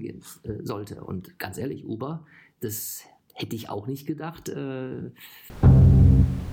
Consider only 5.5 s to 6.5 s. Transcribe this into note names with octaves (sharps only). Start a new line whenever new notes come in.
F1 C2 F#2 C3